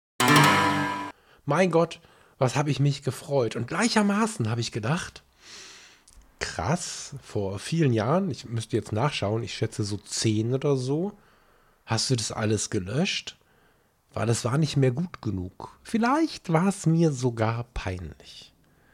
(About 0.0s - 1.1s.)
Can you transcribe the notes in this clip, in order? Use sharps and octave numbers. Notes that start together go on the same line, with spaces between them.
B2
D3
G#2
G2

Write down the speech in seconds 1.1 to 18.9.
mein Gott, was habe ich mich gefreut. Und gleichermaßen habe ich gedacht, krass, vor vielen Jahren, ich müsste jetzt nachschauen, ich schätze so zehn oder so, hast du das alles gelöscht? Weil es war nicht mehr gut genug. Vielleicht war es mir sogar peinlich.